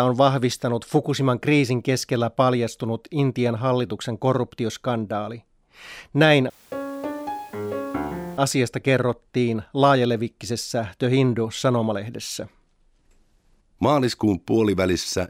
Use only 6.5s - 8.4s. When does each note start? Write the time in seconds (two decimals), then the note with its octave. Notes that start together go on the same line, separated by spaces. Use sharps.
6.72 C#4
7.04 D4
7.27 G#5
7.53 G#2
7.72 C#4
7.94 D2
8.11 F3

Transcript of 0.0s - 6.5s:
on vahvistanut Fukushiman kriisin keskellä paljastunut Intian hallituksen korruptioskandaali– näin